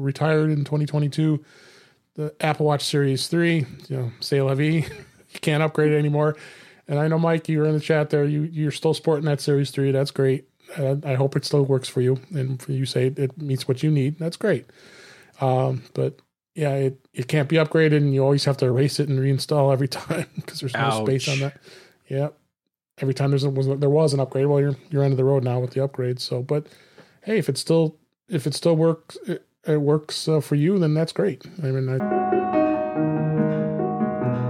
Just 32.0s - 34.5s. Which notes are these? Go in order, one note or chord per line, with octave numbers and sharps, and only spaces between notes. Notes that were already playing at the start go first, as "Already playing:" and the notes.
Already playing: G#3 F#4
F#4
F#4
D#4
D#4
D#3
D#3
G#3
G#3
F#4
G#3
B2